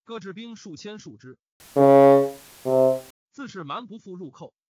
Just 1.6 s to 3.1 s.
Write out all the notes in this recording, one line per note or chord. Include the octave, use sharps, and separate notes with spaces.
C#3
C3